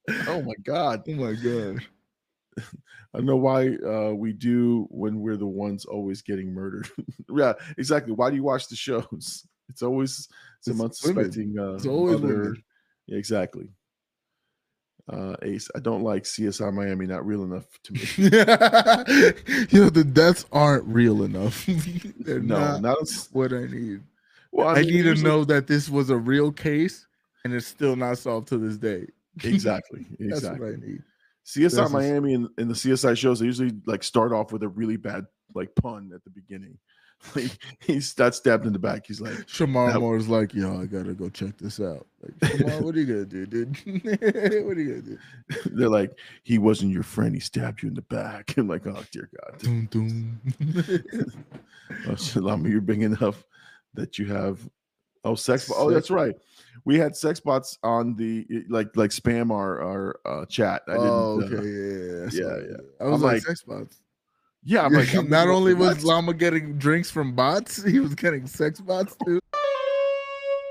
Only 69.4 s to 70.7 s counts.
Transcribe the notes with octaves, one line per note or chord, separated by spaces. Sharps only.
D5
C#5
C5
C#5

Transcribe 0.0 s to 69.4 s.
Oh my god. Oh my god. I know why uh, we do when we're the ones always getting murdered. yeah, exactly. Why do you watch the shows? It's always some It's unsuspecting. Uh, It's always other- Yeah, exactly. Uh, Ace, I don't like CSI Miami. Not real enough to me. you know the deaths aren't real enough. They're no, not, not. what I need. Well, I, mean, need to know that this was a real case and it's still not solved to this day. exactly. That's Exactly. what I need. CSI This is- Miami and, and the CSI shows they usually like start off with a really bad like pun at the beginning. Like he's got stabbed in the back. He's like, Shemar That- Moore's like, yo, I gotta go check this out. Like, Shemar, what are you gonna do, dude? what are you gonna do? they're like, he wasn't your friend. He stabbed you in the back. I'm like, oh dear God. Doom, doom. Oh, you're big enough that you have oh sex. Oh, that's right. We had sex bots on the like like spam our our uh, chat. I didn't. oh, uh, okay, yeah, yeah, I yeah, yeah. I was I'm like, like, sex bots. yeah, I'm like, I'm not only was what? Llama getting drinks from bots, he was getting sex bots too.